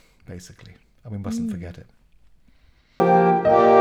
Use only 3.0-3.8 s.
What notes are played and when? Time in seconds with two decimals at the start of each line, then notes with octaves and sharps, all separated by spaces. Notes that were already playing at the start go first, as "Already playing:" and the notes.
Already playing: F3 A#3 G4 G5
3.45 A#2 A#3 G4 D#5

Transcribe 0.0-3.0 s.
basically, and we mustn't mm. forget it.